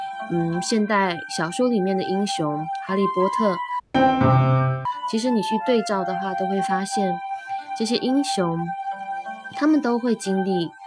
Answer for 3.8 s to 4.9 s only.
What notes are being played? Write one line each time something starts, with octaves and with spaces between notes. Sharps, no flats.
C4 G5
C3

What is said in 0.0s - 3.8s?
嗯现代小说里面的英雄，哈利波特，